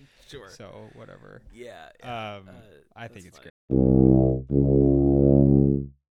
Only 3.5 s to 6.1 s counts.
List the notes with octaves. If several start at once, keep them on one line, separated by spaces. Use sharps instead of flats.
C2
C#2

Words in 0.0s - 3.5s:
sure. so whatever yeah. yeah, um uh, i think it's funny.